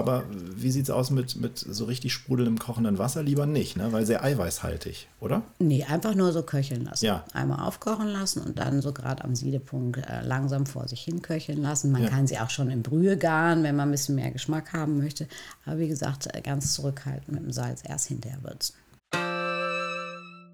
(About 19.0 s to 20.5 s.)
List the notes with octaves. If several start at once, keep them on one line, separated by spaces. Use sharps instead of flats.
F3 C5 D5 E6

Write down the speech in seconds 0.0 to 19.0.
Aber wie sieht es aus mit, mit so richtig sprudelndem kochenden Wasser? Lieber nicht, ne? weil sehr eiweißhaltig, oder? Nee, einfach nur so köcheln lassen. Ja. Einmal aufkochen lassen und dann so gerade am Siedepunkt äh, langsam vor sich hin köcheln lassen. Man Ja. kann sie auch schon in Brühe garen, wenn man ein bisschen mehr Geschmack haben möchte. Aber wie gesagt, äh, ganz zurückhaltend mit dem Salz erst hinterher würzen.